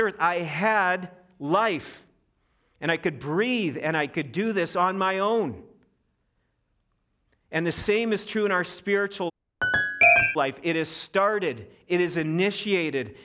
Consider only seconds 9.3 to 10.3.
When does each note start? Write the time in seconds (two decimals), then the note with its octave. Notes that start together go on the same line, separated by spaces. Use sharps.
9.62 F#6
9.74 G#6
10.01 E5 F5 D7 D#7
10.16 G6 E7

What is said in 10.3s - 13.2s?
life. It is started, it is initiated,